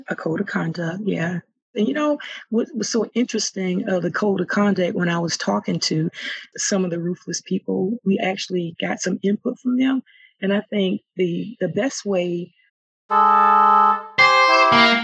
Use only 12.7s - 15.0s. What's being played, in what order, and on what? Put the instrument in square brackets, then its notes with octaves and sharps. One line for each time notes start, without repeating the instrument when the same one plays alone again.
[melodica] G#3 A4
[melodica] G4 G#5 [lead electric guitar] C5
[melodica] E4 G4
[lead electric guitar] A#3